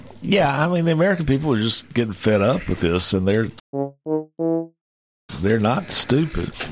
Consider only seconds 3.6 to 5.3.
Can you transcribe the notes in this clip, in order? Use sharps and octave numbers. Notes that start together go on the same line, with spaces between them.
C#3
D#3
E3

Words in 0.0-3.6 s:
yeah, I mean the American people are just getting fed up with this, and they're